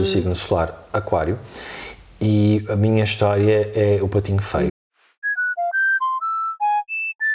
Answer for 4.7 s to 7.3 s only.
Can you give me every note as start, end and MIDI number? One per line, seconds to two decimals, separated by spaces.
5.24 5.35 92
5.37 5.52 90
5.57 5.70 77
5.73 5.97 91
6.01 6.18 84
6.21 6.50 88
6.61 6.78 80
6.89 7.11 100
7.21 7.32 93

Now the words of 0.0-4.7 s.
signo solar aquário, e a minha história é o patinho feio.